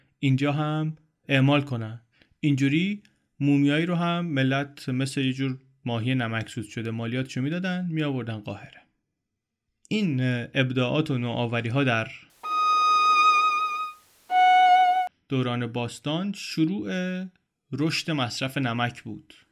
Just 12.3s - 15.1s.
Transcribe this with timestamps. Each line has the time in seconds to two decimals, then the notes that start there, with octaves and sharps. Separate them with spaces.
12.49 D#6
14.32 F#5